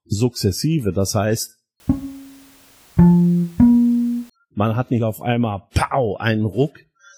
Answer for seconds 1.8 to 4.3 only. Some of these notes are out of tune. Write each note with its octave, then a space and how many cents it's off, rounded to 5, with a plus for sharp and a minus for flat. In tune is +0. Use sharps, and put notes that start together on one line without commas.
C#4 -25
F3 -5
A#3 +45